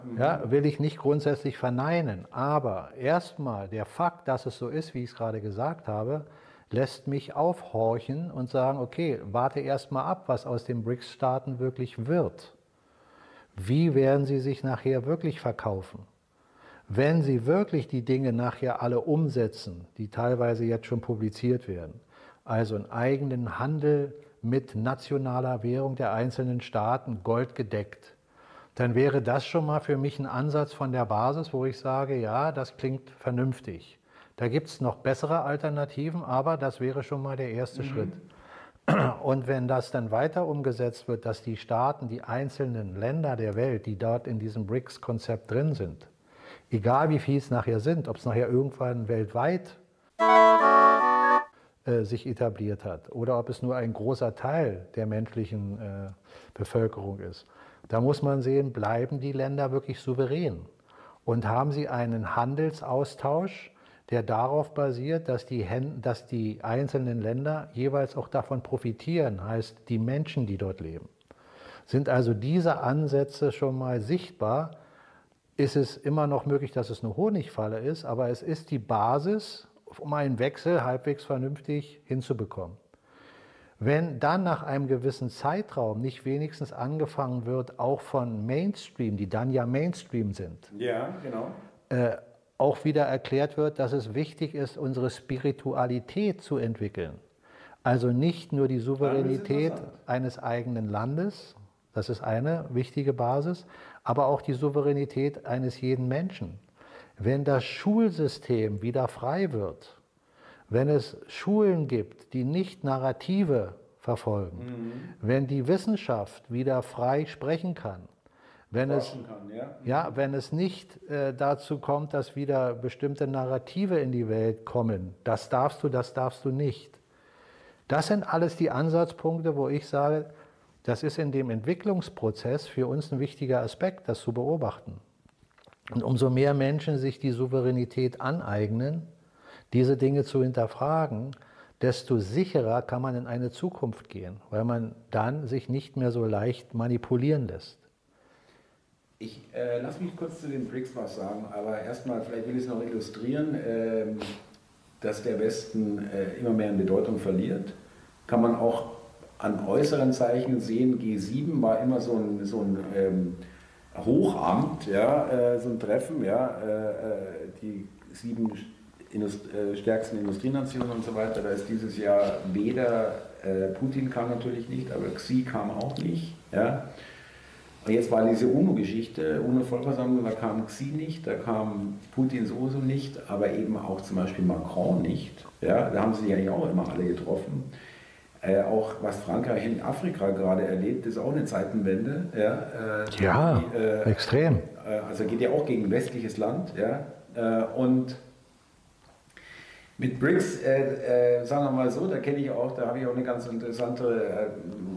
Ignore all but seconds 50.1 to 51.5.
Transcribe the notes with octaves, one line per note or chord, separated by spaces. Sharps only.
A3 E4 E5
F#5
E5
A3 C#4 F#4 D5
B3 D4 F#4
C#5
D5